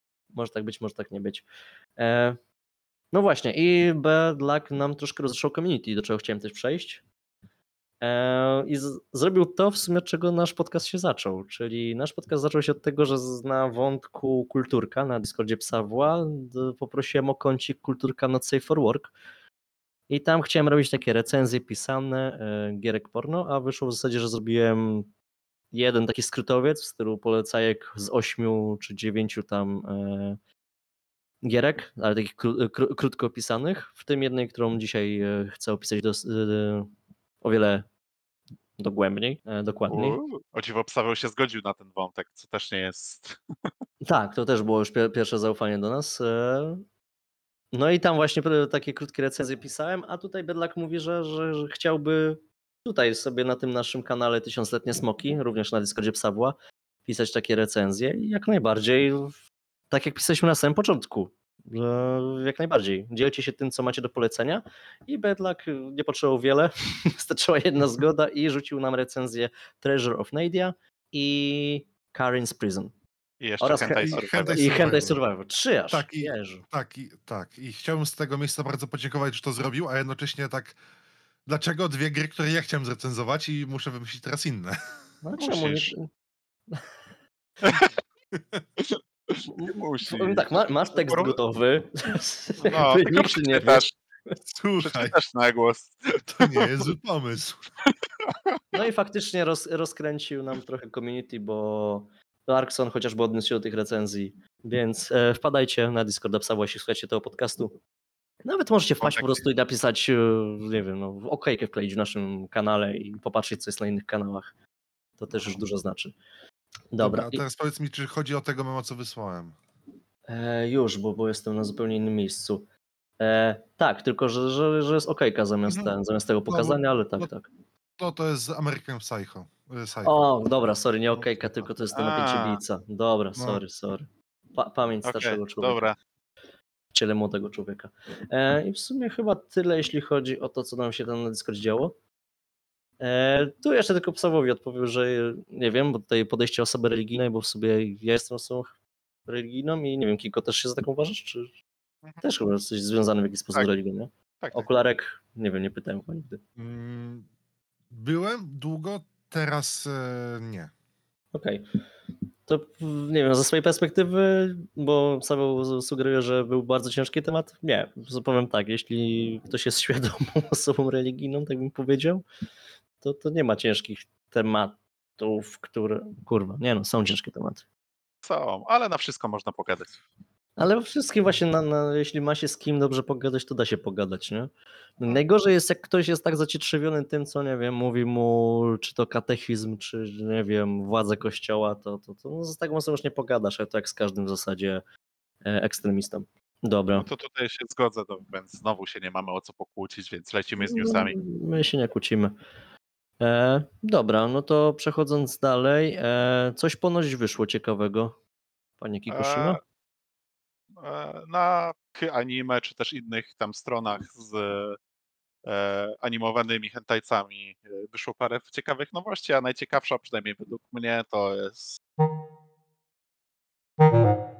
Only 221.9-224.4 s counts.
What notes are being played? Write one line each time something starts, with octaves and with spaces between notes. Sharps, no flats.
D#3
D#3
A#2
G#2